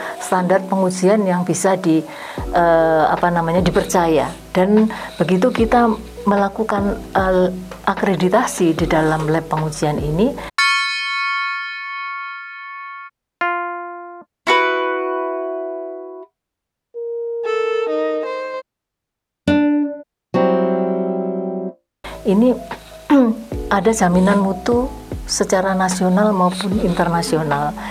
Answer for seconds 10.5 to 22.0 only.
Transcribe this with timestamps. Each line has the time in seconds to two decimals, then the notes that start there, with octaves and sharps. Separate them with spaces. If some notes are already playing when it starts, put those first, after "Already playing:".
10.58 C#6 F6 A6 C#7
13.41 F4
14.47 E4 F#4 B4
16.96 A#4
17.45 A4
17.89 D#4
18.25 C5
19.47 D4
20.34 F#3 G3 C4 E4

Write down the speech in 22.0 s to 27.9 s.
ini ada jaminan mutu secara nasional maupun internasional.